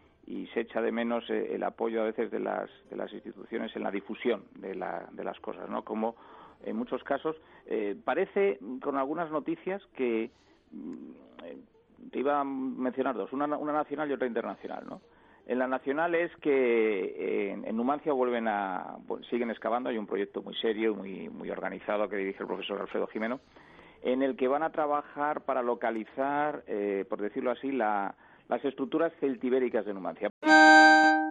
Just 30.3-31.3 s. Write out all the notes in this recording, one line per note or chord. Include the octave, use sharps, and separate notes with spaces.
D#4 G5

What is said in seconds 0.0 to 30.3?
y se echa de menos eh, el apoyo a veces de las, de las instituciones en la difusión de, la, de las cosas, ¿no? Como en muchos casos. Eh, parece, con algunas noticias, que mm, eh, te iba a mencionar dos, una, una, nacional y otra internacional, ¿no? En la nacional es que en, Numancia vuelven a siguen excavando, hay un proyecto muy serio, muy muy organizado que dirige el profesor Alfredo Jimeno, en el que van a trabajar para localizar, eh, por decirlo así, la, las estructuras celtibéricas de Numancia.